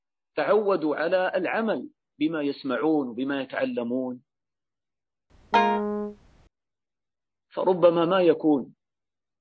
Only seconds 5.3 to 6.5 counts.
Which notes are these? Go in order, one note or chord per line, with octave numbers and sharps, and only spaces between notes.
G#3 A#3 F4 A#4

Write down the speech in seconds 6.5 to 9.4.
فربما ما يكون